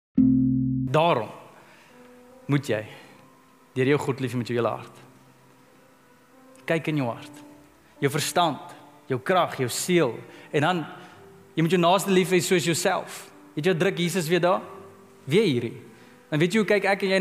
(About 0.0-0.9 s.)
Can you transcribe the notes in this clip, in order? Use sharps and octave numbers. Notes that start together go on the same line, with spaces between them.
C2 C3 A3 C4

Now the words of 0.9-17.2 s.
daarom moet jy deur jou God lief met jou hele hart. Kyk in jou hart. Jou verstand, jou krag, jou siel en dan jy moet jou naaste lief hê soos jouself. Het jy druk Jesus weer daar? Wie hierdie? En weet jy hoe kyk ek en jy